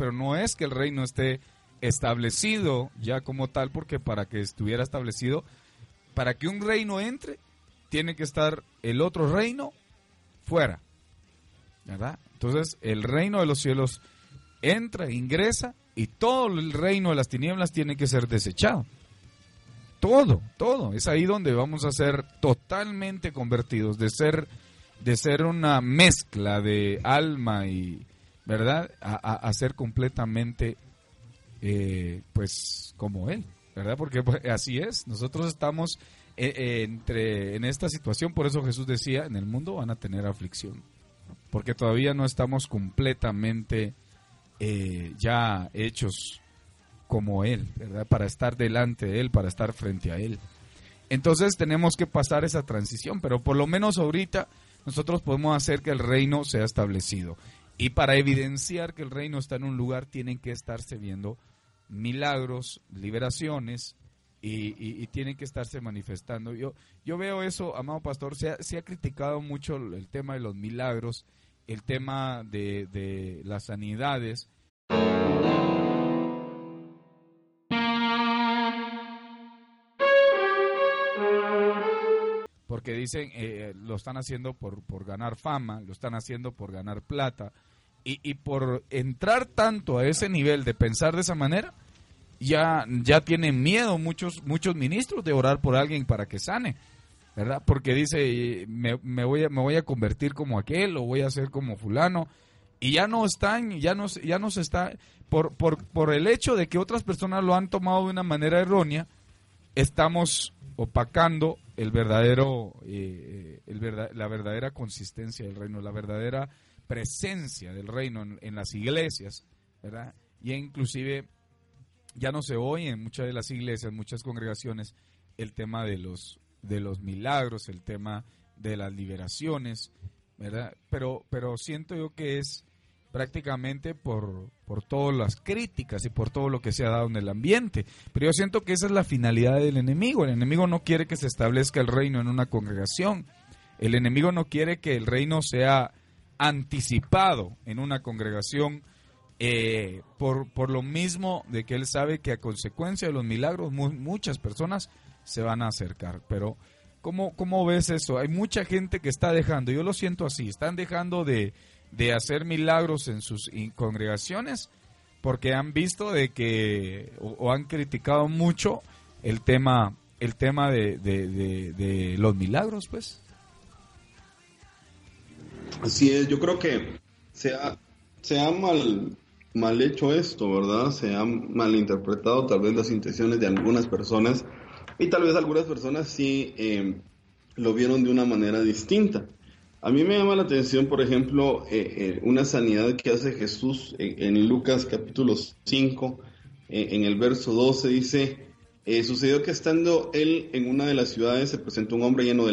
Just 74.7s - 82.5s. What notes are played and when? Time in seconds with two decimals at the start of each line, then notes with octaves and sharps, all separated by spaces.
74.90 F#2 A2 D#3 C#4
75.25 D2
75.43 D3 E3 F#3 G#3 B3 C4 D#4
77.72 A#3
80.00 C#5
80.37 G4
80.76 C#5
81.19 G#3
81.82 A4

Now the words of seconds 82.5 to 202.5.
porque dicen eh, lo están haciendo por, por ganar fama, lo están haciendo por ganar plata, y, y por entrar tanto a ese nivel de pensar de esa manera, ya, ya tienen miedo muchos, muchos ministros de orar por alguien para que sane. ¿verdad? Porque dice, me, voy a, me voy a convertir como aquel o voy a ser como fulano. Y ya no están, ya no, ya no se está, por, por, por el hecho de que otras personas lo han tomado de una manera errónea, estamos opacando el verdadero, eh, el la verdadera consistencia del reino, la verdadera presencia del reino en, las iglesias, ¿verdad? Y inclusive ya no se oye en muchas de las iglesias, muchas congregaciones, el tema de los de los milagros, el tema de las liberaciones, ¿verdad? Pero, pero siento yo que es prácticamente por, por todas las críticas y por todo lo que se ha dado en el ambiente. Pero yo siento que esa es la finalidad del enemigo. El enemigo no quiere que se establezca el reino en una congregación. El enemigo no quiere que el reino sea anticipado en una congregación eh, por, por lo mismo de que él sabe que a consecuencia de los milagros muchas personas se van a acercar. Pero, ¿cómo, ¿cómo ves eso? Hay mucha gente que está dejando, yo lo siento así, están dejando de, de hacer milagros en sus congregaciones porque han visto de que o, han criticado mucho el tema el tema de, de, los milagros pues así es yo creo que se ha, se ha mal mal hecho esto verdad se han malinterpretado tal vez las intenciones de algunas personas y tal vez algunas personas sí em, lo vieron de una manera distinta. A mí me llama la atención, por ejemplo, eh, eh, una sanidad que hace Jesús en, Lucas capítulo 5, eh, en el verso 12 dice, sucedió que estando él en una de las ciudades se presentó un hombre lleno de